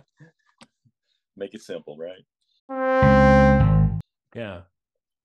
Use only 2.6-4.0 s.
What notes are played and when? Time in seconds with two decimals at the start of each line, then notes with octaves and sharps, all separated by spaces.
2.71 C4
3.02 C#2
3.60 G#1